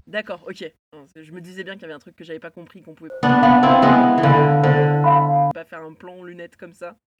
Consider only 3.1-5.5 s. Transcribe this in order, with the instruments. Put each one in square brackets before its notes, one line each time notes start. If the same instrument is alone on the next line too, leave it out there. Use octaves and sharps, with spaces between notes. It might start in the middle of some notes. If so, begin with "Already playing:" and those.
Already playing: [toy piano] C5
[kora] B3 D4
[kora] B3 D4 [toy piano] F5 G#5 B5
[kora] C4 E4
[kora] G#3 B3 [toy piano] C5
[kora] E3
[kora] D3 [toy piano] F5 G#5 B5
[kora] D3 [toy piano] C5
[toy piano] F5 G#5 B5